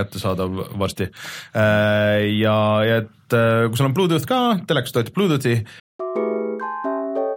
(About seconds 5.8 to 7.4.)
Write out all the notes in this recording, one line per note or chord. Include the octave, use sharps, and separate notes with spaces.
F#4 E5 D6
A3 E4 G4 G#4 B4 C#7
G#5 A5 C6 G6
C#4 G4 E5
A4 C#5 D#5 G5